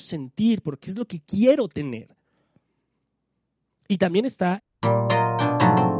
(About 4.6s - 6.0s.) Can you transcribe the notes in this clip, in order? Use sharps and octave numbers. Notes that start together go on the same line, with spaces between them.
A#2 G3
F#3 F4 A#4 D#5 A#5 C6
B2 D4 G5
G#2 B2 F3 F#3 A3
C4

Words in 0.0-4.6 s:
sentir, porque es lo que quiero tener. Y también está